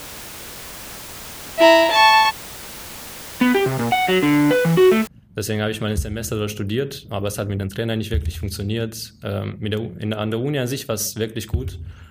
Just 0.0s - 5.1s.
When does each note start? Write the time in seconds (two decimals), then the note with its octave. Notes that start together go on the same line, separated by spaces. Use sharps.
1.58 E4 A#5
1.90 A5 C#6
3.41 B3
3.55 G4
3.66 C3
3.79 A#2
3.92 F#5
4.08 F#3
4.23 D3
4.51 B4
4.65 E3
4.77 F#4
4.92 A3